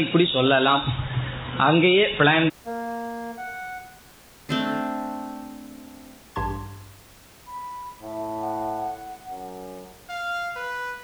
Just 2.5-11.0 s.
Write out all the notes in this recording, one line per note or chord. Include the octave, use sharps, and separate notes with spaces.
A#3
F#5
A3 C4 D4
A1 G2 G4 A5 C6 G#6
B5
A2 E5
F#5
F#2
F5
B4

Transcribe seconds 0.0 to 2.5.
இப்படி சொல்லலாம். அங்கேயே பிளான்